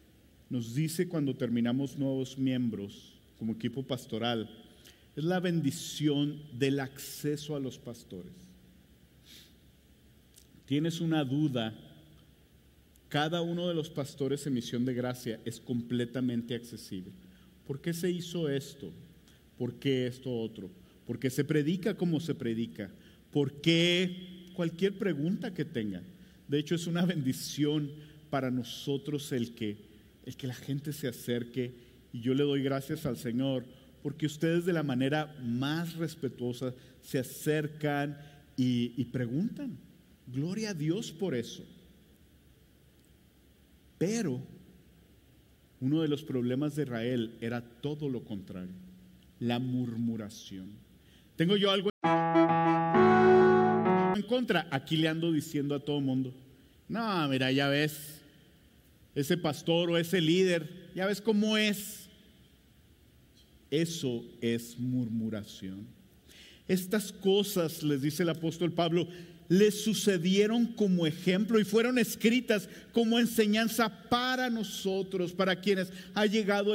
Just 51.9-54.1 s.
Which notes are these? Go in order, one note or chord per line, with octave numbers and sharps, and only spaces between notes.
E3 E4
E4
E3
E4
A2 F#4
E3
F#3